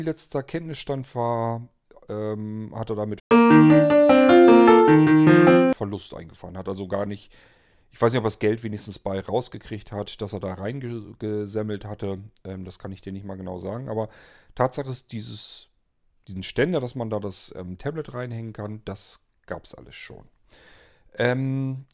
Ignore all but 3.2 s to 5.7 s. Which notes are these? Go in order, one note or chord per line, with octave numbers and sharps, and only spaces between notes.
A#3
D#3
D4
D4
C4
F4
A#3
A4
D#3
D#3
F3
C4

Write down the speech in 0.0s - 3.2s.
letzter Kenntnisstand war, ähm, hat er damit